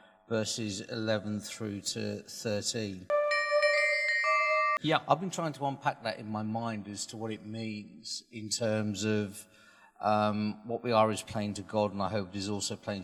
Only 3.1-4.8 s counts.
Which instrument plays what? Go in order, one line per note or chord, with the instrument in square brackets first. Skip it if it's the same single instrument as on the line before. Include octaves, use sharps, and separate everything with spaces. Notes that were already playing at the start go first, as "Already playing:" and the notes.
Already playing: [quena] D5
[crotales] A#6 D7
A#6 D7
C7
A#6 D7
C7
A#6
[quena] D#5 [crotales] D6
[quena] D#5